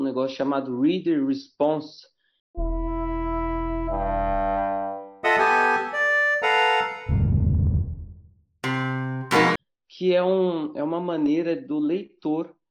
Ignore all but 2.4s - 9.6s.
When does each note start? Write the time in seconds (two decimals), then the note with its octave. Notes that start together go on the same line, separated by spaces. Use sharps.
2.57 E1 E4
3.90 G2
5.24 F4 A4 D#5 E5 F#5 D#6
5.39 B3 G4 A4 G#5
5.93 D5
6.42 A4 B4 F5 F#5 A#5
7.09 E1 D2 G2
8.64 C3
9.31 F2 B2 G#3 A#3 D#4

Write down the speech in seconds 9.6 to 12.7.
que é, um, é uma maneira do leitor